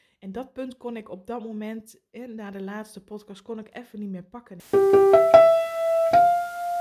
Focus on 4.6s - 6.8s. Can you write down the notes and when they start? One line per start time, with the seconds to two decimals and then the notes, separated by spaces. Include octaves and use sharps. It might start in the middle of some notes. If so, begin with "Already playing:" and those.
4.73 G4
4.93 G4
5.13 E5
5.34 E5
6.13 F5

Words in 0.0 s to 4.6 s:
En dat punt kon ik op dat moment, na de laatste podcast, kon ik even niet meer pakken.